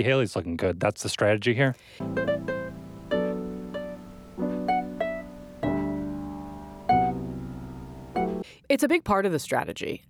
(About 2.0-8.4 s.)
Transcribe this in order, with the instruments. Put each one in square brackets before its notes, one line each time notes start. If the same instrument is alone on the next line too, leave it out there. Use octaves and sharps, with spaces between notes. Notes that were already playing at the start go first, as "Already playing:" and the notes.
Already playing: [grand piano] A2 E3 G3 C4 E4
[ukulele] C5
D5
C5
[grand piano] F#3 B3 D4 A4 [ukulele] D5
[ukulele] D5
[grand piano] F#3 B3 D4
[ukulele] F#5
E5
[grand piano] D2 D3 G3 D4 [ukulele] E5
[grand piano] C2 C3 F#3 B3 [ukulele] F#5
[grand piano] F#3 A3 E4 G4 B4 [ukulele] F#5